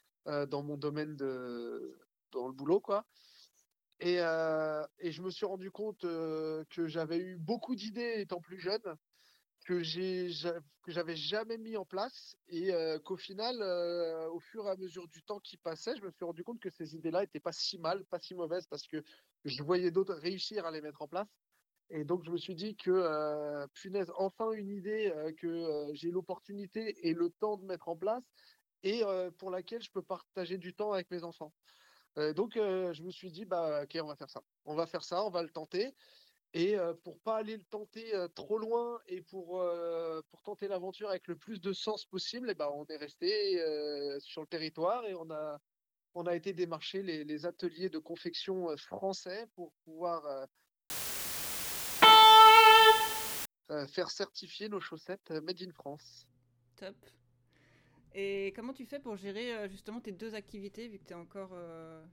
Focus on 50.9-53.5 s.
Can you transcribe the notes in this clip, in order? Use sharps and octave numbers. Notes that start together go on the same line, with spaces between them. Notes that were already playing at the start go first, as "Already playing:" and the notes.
A4